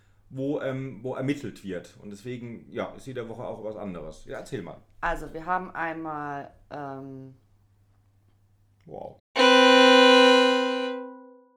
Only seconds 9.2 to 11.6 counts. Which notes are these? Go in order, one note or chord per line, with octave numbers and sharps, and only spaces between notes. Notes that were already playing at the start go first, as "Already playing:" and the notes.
C4 B4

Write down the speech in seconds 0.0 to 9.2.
wo, ähm, wo ermittelt wird. Und deswegen, ja, ist jede Woche auch was anderes. Ja, erzähl mal. Also, wir haben einmal ähm, Wow.